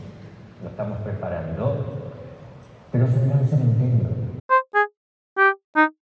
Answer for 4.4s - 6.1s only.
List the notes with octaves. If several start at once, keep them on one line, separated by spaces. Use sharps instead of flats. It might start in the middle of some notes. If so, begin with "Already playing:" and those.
C5
G#4
G4
D#4